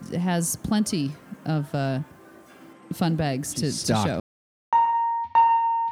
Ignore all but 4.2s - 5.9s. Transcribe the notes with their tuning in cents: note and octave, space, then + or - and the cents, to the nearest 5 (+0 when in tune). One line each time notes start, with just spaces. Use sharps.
A#5 -10
A#5 -25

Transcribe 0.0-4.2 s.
has plenty of uh, fun bags to, to show.